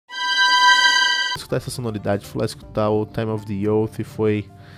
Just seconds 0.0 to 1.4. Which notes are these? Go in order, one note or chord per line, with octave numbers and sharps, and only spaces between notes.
B5 G6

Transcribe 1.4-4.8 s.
escutar essa sonoridade. Fui lá escutar o Time of the Oath e foi,